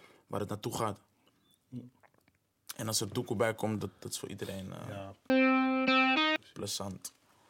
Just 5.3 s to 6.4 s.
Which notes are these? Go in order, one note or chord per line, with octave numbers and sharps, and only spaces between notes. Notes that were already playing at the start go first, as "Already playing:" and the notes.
Already playing: C4
C4
D#4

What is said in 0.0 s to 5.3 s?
waar het naartoe gaat. En als er doekoe bij komt, dat, dat is voor iedereen ja,